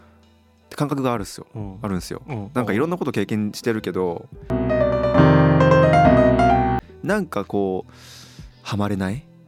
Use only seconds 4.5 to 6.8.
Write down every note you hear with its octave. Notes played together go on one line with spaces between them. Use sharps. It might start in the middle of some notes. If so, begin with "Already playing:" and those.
Already playing: C2 B2
D#5
D5
D5
D5
F2 C3 D#3 D5
C5
C5
D#5
F5
C2 B2 D#5
D#5
F5
G5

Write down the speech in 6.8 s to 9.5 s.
なんかこうハマれない？